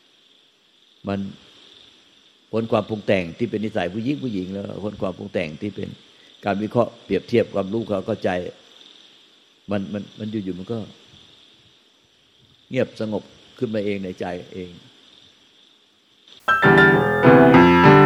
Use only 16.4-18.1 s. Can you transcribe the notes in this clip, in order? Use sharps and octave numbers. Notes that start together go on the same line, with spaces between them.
E6 G6
E2 D3 G3 F6 A6
F6 A6
E1
D2 C3 E3 B3
F2
D3 G3